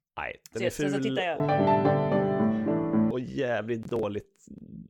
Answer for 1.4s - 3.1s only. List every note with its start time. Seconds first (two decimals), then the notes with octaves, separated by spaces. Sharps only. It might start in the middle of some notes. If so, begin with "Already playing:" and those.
Already playing: D3 E5 A5
1.49 D5 G5
1.58 G3 D4
1.67 E5 A5
1.85 D3 D5 G5
2.12 G3 D4 D5
2.39 A2
2.66 E3 A3 D4
2.93 A2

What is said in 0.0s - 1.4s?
Nej, den är ful jag...